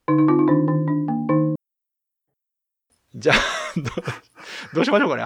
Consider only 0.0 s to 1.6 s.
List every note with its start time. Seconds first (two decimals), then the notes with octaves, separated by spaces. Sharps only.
0.08 D3 D#4
0.18 D#4
0.28 C4 F4
0.39 D#4
0.48 D#3 D4
0.68 D#3
0.88 D4
1.08 A#3
1.29 D#3 D#4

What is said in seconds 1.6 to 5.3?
じゃあどう、しましょうかね。